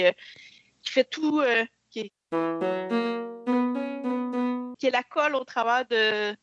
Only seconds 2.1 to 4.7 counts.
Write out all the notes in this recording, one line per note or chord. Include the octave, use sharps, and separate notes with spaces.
E3
F#3
A#3
B3
C#4
B3
B3